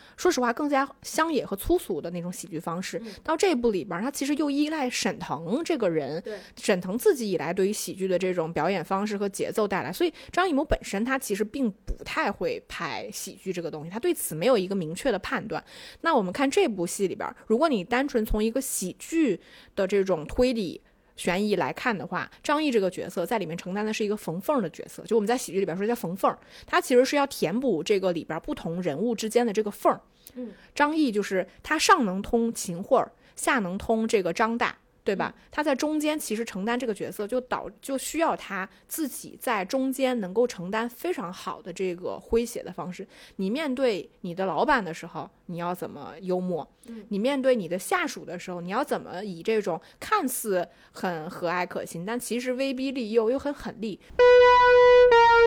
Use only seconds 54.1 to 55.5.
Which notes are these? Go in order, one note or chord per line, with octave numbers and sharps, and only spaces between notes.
B4
A#4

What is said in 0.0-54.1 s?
说实话更加乡野和粗俗的那种喜剧方式。到这部里边，他其实又依赖沈腾这个人，对沈腾自己以来对于喜剧的这种表演方式和节奏带来，所以张艺谋本身他其实并不太会拍喜剧这个东西，他对此没有一个明确的判断。那我们看这部戏里边，如果你单纯从一个喜剧的这种推理。悬疑来看的话，张译这个角色在里面承担的是一个缝缝的角色，就我们在喜剧里边说叫缝缝，他其实是要填补这个里边不同人物之间的这个缝儿。嗯，张译就是他上能通秦桧儿，下能通这个张大。对吧？他在中间其实承担这个角色，就导就需要他自己在中间能够承担非常好的这个诙谐的方式。你面对你的老板的时候，你要怎么幽默？你面对你的下属的时候，你要怎么以这种看似很和蔼可亲，但其实威逼利诱又很狠厉？